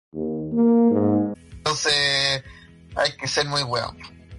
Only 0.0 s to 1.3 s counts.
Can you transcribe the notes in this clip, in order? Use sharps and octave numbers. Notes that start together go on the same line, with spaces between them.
D#2
A#3
G#2